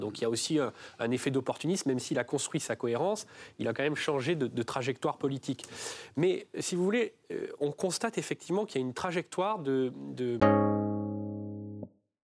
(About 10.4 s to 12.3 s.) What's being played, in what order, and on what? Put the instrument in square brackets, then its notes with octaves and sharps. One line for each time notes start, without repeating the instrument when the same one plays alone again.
[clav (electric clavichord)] G#2 C#4 C#5 D#5